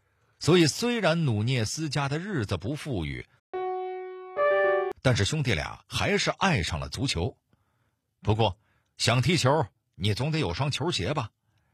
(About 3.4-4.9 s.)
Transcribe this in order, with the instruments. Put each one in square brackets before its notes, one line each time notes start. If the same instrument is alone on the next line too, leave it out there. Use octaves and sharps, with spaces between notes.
[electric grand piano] F#4
[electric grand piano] G#4 [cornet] D5
[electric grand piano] G4
F#4